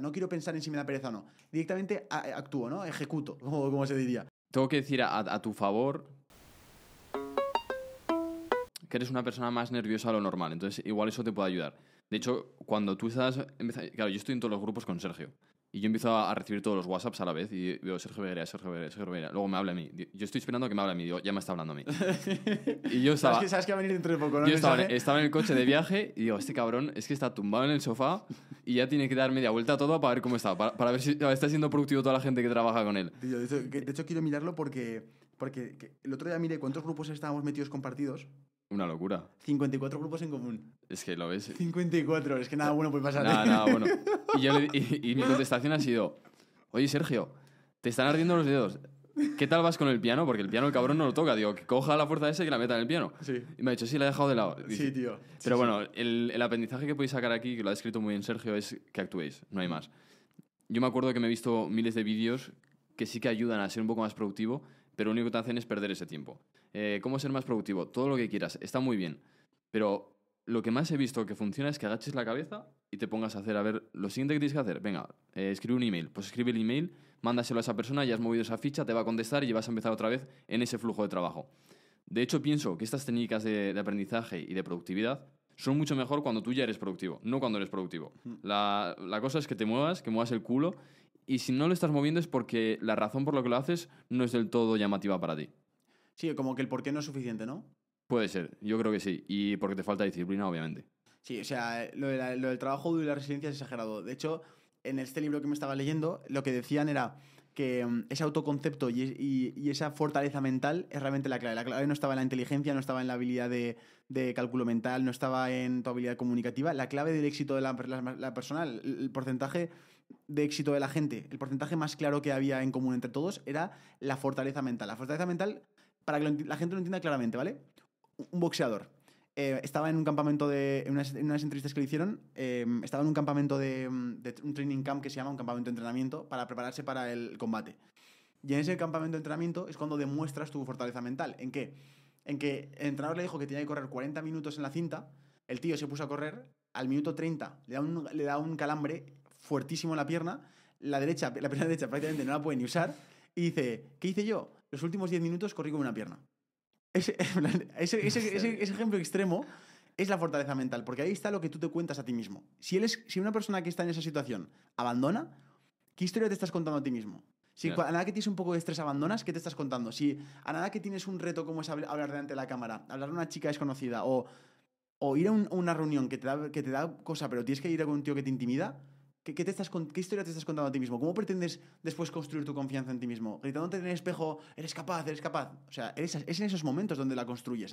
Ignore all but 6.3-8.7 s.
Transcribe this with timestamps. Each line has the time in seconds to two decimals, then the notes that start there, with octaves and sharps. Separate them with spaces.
7.14 C#3
7.37 C#5
7.55 A#5
7.70 C5
8.09 E4
8.52 B4